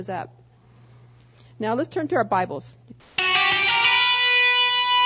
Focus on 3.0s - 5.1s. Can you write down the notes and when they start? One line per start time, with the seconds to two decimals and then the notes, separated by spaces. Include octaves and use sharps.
3.19 F#4
3.35 G4
3.53 G4
3.68 A#4
3.85 B4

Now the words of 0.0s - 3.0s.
us up. Now let's turn to our Bibles.